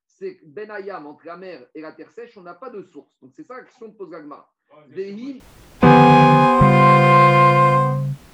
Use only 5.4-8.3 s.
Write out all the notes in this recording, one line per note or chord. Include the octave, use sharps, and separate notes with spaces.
D3 D#3 F3 B3 G4 C5 G#5
C#3 G3 F4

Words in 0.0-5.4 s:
c'est que Ben Hayam, entre la mer et la terre sèche, on n'a pas de source. Donc, c'est ça la question que pose Gagmara.